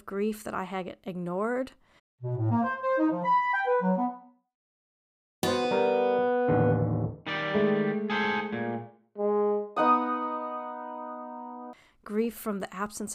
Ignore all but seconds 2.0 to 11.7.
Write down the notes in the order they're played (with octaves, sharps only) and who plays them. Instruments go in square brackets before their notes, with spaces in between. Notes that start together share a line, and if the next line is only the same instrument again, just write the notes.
[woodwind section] B2
A2
A#3
C5
C5
D#4
F3
B5
G5
B4
F#3
B3
[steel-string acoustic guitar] B3 [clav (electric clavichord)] F#4 C5
[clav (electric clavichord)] G3 A#4
A1 D#2 D3
[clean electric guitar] D#3 G3 D5
[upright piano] G#3 A3
[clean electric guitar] G#4 A4 C5
A#2
[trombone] G#3
[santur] B3 D#4 F#5 D#6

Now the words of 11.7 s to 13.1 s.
grief from the absence